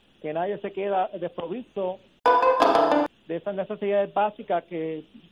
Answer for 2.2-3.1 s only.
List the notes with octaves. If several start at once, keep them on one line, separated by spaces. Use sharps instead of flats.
F4 B4
C5
G#3 D#4 E4
E3 D4
D4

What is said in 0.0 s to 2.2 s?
que nadie se queda desprovisto